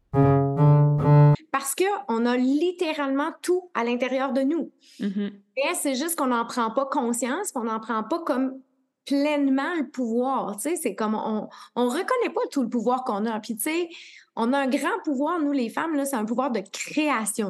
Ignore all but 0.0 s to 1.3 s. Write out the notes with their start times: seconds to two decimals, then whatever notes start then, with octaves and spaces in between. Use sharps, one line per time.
0.14 C#3
0.57 D3
0.99 D3